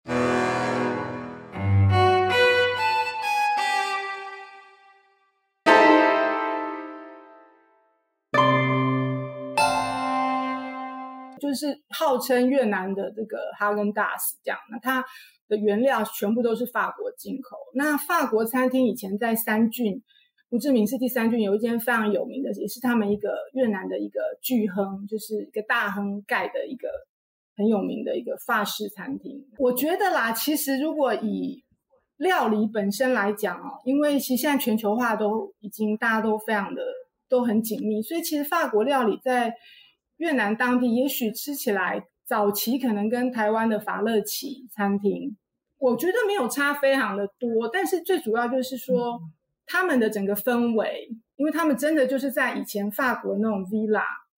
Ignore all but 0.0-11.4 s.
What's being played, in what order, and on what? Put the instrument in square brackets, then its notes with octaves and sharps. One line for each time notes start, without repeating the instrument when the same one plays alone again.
[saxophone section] E2 G#2 B2
[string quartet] G2
F#4
B4
A5
G#5
G4
[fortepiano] D#4 E4 G4 A4 C5
[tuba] C3 [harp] D5 C6
[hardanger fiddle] C4 [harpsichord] D5 F5 F#5 [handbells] A5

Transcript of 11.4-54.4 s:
就是号称越南的这个哈根达斯这样，那它的原料全部都是法国进口。那法国餐厅以前在三郡，胡志明市第三郡有一间非常有名的，也是他们一个越南的一个巨亨，就是一个大亨盖的一个很有名的一个法式餐厅。我觉得啦，其实如果以料理本身来讲哦，因为其实现在全球化都已经大家都非常的都很紧密，所以其实法国料理在越南当地也许吃起来早期可能跟台湾的法乐奇餐厅，我觉得没有差非常的多，但是最主要就是说 他们的整个氛围，因为他们真的就是在以前法国那种 villa，